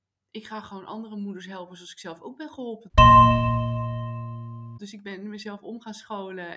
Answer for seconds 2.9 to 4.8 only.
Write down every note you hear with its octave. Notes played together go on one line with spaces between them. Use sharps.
A#2 D#5 C6 E7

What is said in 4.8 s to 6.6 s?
Dus ik ben mezelf om gaan scholen.